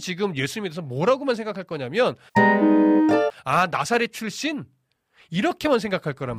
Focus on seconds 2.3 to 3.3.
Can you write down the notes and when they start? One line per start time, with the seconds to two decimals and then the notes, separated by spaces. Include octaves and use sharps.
2.36 G3 G#3 B3 A#5
2.61 D#4
3.09 A4 D5 F5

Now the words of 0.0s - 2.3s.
지금 예수님에 대해서 뭐라고만 생각할 거냐면